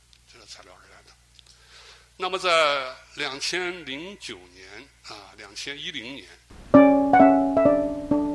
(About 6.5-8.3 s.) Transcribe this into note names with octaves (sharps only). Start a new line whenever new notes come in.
C#4 D5
F#5
C#4 E5
E5
D4 D5
D4